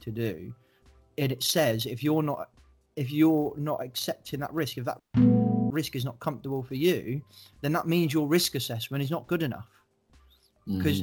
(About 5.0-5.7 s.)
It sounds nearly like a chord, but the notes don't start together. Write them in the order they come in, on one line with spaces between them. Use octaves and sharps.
A#2 B3 G3 A3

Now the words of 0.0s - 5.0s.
to do. It says if you're not if you're not accepting that risk, if that